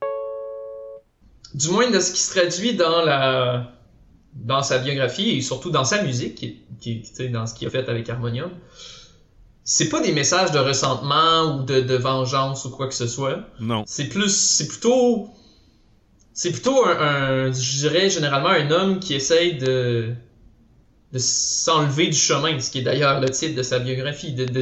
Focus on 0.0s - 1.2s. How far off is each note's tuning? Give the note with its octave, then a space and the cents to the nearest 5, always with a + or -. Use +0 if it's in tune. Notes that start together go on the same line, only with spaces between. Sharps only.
A4 +0 C#5 +0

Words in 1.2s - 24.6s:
du moins de ce qui se traduit dans la, dans sa biographie et surtout dans sa musique, qui, qui, dans ce qu'il a fait avec Harmonium, c'est pas des messages de ressentement ou de, de vengeance ou quoi que ce soit. Non. C'est plus, c'est plutôt, c'est plutôt un, un- je dirais généralement un homme qui essaye de, de s'enlever du chemin, ce qui est d'ailleurs le titre de sa biographie, de, de